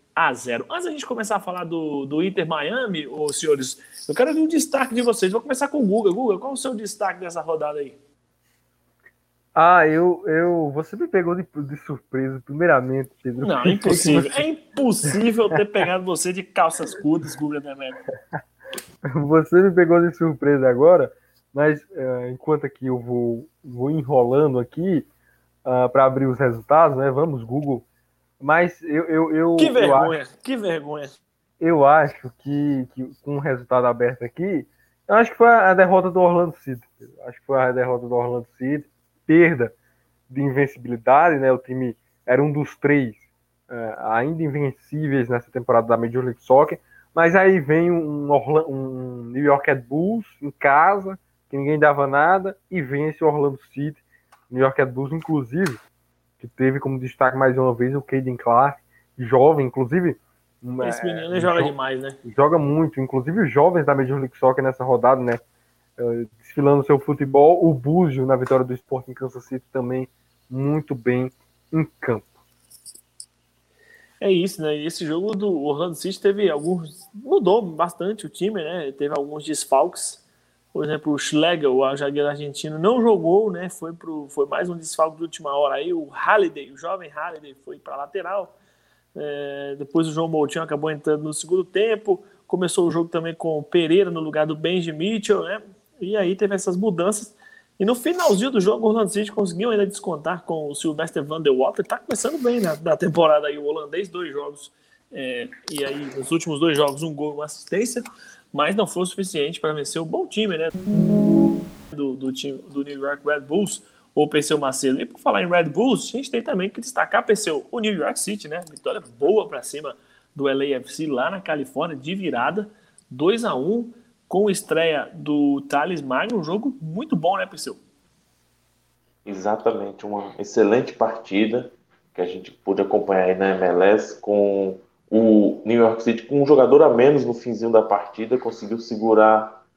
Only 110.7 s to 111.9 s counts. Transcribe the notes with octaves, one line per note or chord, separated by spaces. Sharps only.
F#3
G#3
E3
F#3
G#3
C#4
E4
C#4